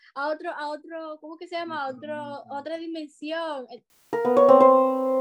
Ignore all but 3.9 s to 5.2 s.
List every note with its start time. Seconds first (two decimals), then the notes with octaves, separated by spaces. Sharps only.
4.13 A#4
4.25 B3
4.37 C#5
4.49 C4
4.60 C5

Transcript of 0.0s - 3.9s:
a otro, a otro, ¿cómo que se llama? A otro, otra dimensión. En